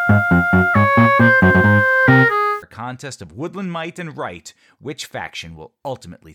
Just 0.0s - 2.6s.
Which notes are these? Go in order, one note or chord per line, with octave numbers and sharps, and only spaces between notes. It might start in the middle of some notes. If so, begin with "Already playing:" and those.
Already playing: F5
G#2
F2
F#2
G#2 C#5
A#2
A#2 C5
F#2 C5
F#2
G#2
C3 A#4
G#4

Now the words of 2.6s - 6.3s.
a contest of woodland might and right, which faction will ultimately